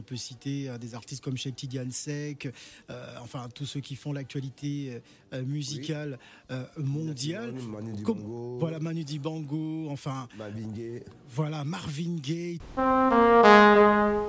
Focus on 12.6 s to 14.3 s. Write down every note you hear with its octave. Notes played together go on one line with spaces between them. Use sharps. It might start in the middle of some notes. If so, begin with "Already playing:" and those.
C4
A#3
G#3
G#3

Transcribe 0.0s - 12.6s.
peut citer euh, des artistes comme Sheikh Tidiane Sek, euh, enfin tous ceux qui font l'actualité euh, musicale euh, mondiale. Manu- Manu Comme- Dibango. voilà Manu Dibango, enfin Marvin Gaye. voilà Marvin Gaye,